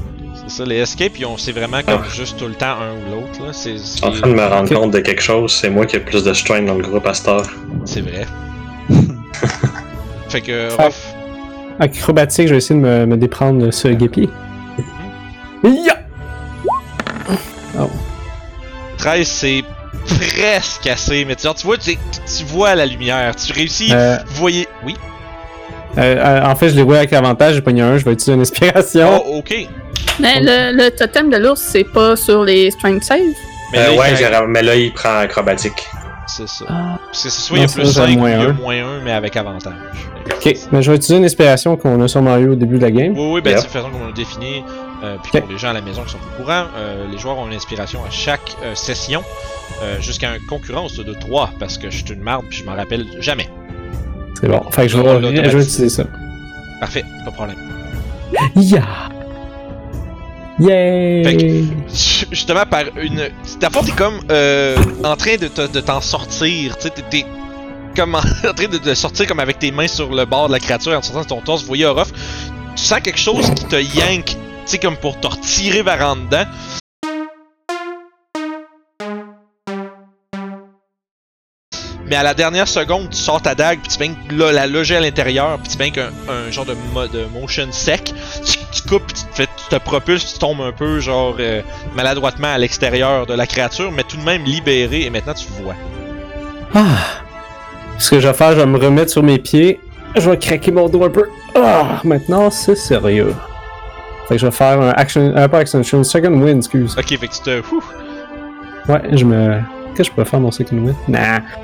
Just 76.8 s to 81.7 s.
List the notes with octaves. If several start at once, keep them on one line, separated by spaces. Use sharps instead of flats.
D#4
F4
D#4
G#3
G3
G3